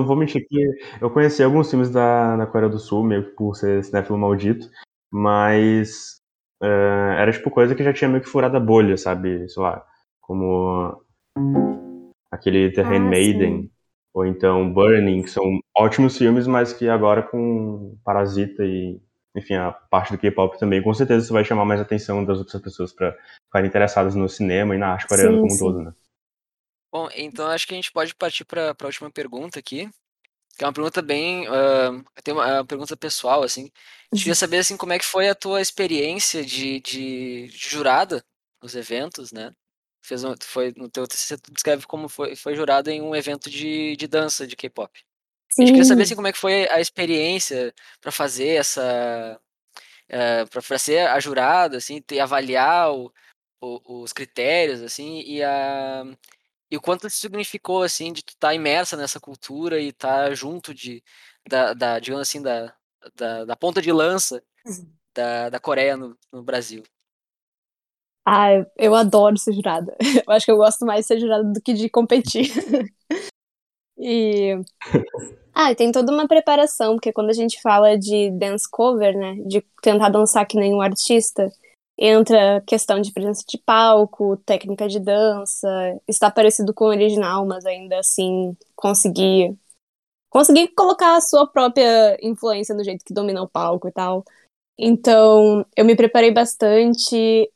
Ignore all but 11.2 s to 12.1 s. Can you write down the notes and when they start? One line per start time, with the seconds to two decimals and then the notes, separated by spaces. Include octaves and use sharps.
11.36 C#3
11.54 G#3 C4 F4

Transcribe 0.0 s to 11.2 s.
vou mentir que eu conheci alguns filmes da, da Coreia do Sul, meio que por ser cinéfilo maldito, mas uh, era tipo coisa que já tinha meio que furado a bolha, sabe? Sei lá, como